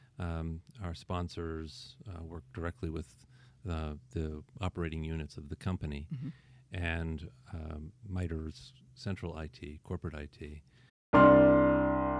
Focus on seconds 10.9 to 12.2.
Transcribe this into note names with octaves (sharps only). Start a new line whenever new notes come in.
C2 D4 D5 C6 F6